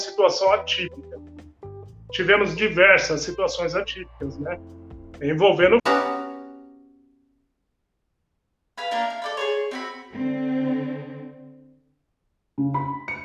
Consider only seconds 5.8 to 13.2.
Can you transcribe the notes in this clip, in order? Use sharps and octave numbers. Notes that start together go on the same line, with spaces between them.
B3 C#4 F#4 G4 A#5
B4 F5 G#5 B5
A#3 D4 A#4
F5
A4 D5 B5
G#4 C5 C#5
C4 F#4 B5
D3 C4
C#3
B5
C#7